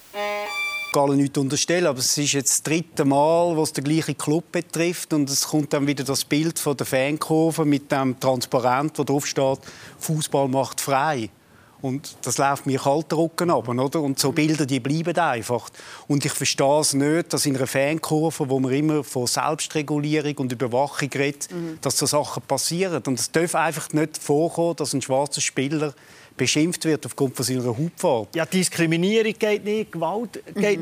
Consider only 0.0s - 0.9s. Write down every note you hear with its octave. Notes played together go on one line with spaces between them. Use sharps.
G#3
D6